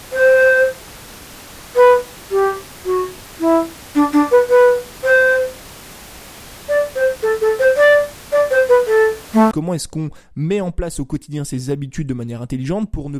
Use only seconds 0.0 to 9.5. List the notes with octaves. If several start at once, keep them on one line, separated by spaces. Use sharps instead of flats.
C5
B4
G4
F#4
E4
D4
D4
B4
B4
C5
D5
C5
A4
A4
C5
D5
D5
C5
B4
A4
A3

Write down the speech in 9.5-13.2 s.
Comment est-ce qu'on met en place au quotidien ces habitudes de manière intelligente pour ne